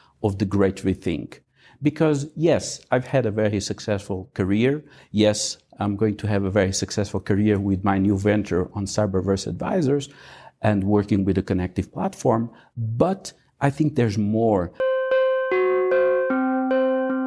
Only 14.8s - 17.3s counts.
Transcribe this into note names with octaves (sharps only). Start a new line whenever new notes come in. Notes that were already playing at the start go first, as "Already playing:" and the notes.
Already playing: C5
C5
F#4
C5
C4
C5
C4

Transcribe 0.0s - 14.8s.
of the great rethink. Because yes, I've had a very successful career. Yes, I'm going to have a very successful career with my new venture on Cyberverse Advisors and working with a connective platform. But I think there's more.